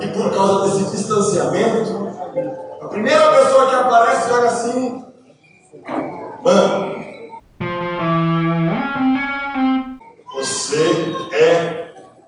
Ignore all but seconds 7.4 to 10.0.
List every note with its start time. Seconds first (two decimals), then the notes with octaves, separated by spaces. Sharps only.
7.61 F3
7.80 F3
7.99 E3
8.77 C#4
8.96 C4
9.15 C#4
9.54 C4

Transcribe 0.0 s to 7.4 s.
E por causa desse distanciamento, a primeira pessoa que aparece olha assim, mano,